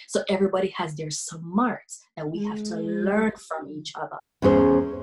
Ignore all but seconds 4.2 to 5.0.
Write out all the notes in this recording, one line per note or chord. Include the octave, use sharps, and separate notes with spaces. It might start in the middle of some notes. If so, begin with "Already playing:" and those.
E2 C#4 G#4 C5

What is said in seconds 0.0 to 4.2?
So everybody has their smarts that we have mm. to learn from each other.